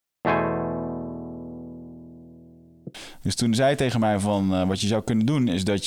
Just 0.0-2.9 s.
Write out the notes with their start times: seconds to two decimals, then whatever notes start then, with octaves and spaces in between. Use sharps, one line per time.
0.25 E2 B2 A3 C5 G#5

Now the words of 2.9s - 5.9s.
Dus toen zei hij tegen mij van eh, wat je zou kunnen doen is dat